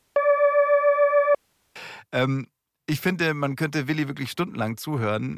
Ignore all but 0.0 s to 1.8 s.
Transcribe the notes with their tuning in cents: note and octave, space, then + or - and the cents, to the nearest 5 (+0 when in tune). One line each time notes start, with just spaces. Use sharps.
D5 -30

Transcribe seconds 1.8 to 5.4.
ähm, ich finde, man könnte Willi wirklich stundenlang zuhören.